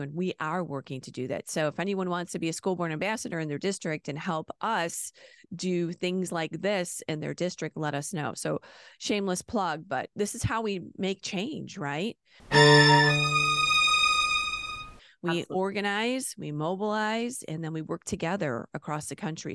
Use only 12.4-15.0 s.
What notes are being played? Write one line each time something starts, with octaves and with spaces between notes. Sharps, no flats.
D3 A#5 A6
D#6